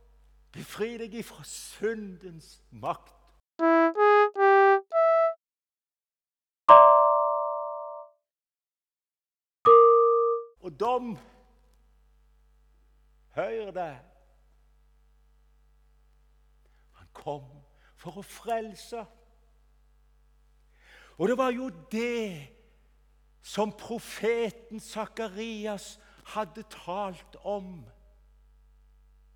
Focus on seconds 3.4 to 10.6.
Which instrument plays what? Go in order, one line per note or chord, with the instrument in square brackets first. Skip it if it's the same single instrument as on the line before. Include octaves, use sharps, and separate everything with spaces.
[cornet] E4
G#4
G4
E5
[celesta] D5 E5 A#5 C6 D6
A#4 D6 D#6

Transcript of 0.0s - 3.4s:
befri deg fra syndens makt